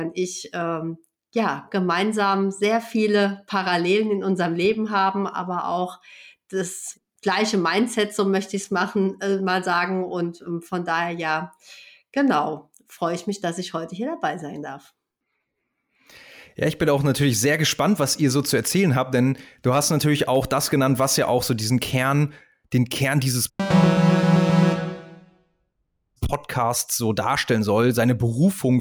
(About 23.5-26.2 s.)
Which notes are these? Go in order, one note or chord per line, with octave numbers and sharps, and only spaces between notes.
G3
E3 F#3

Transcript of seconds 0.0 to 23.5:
und ich ähm, ja gemeinsam sehr viele Parallelen in unserem Leben haben, aber auch das gleiche Mindset, so möchte ich es machen, äh, mal sagen. Und ähm, von daher ja, genau, freue ich mich, dass ich heute hier dabei sein darf. Ja, ich bin auch natürlich sehr gespannt, was ihr so zu erzählen habt, denn du hast natürlich auch das genannt, was ja auch so diesen Kern den Kern dieses